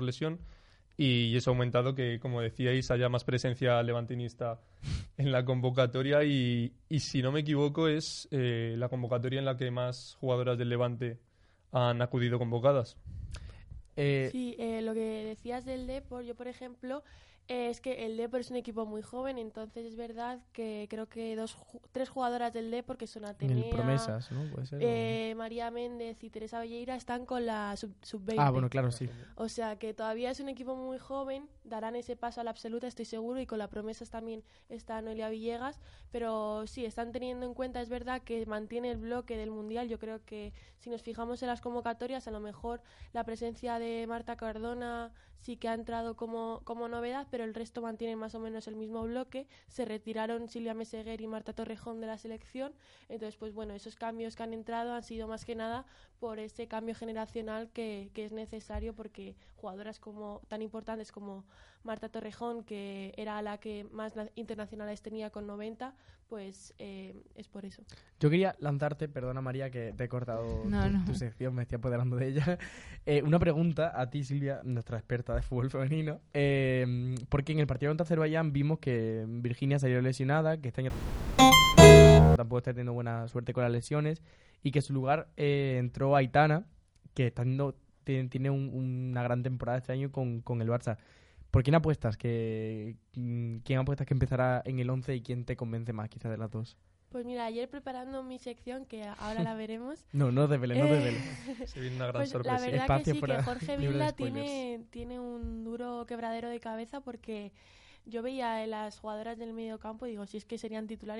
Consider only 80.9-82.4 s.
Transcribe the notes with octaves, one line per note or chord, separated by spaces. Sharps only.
C4
C6
D#2 E4 G#4